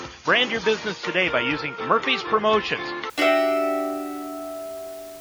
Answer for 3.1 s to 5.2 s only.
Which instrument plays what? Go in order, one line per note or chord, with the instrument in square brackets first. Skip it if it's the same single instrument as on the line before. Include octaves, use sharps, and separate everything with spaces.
[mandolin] D4 F#4 G4 E5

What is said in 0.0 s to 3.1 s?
Brand your business today by using Murphy's Promotions.